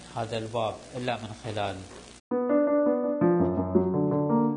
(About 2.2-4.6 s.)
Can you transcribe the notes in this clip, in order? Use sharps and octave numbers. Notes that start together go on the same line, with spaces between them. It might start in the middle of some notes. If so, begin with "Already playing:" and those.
B3
D4
D4
B3
D4
F3
F#2
F#2
F#3
D3
D3
A#3